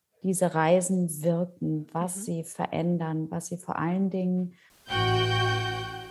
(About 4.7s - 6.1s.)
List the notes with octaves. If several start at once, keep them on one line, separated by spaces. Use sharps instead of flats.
A1 F#4 F#5 G5 G6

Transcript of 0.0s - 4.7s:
diese Reisen wirken, was mhm. sie verändern, was sie vor allen Dingen